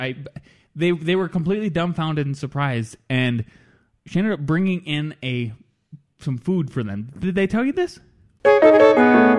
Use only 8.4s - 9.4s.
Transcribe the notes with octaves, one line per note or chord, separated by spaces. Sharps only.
G#4 C#5
D#4 A4
G#4
A4 C#5
B3 G#4
A3